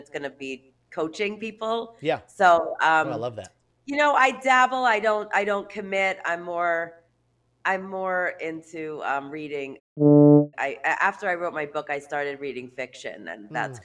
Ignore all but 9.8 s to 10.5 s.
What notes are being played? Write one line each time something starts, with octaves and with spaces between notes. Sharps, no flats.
D3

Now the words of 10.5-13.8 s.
I after I wrote my book, I started reading fiction, and that's mm.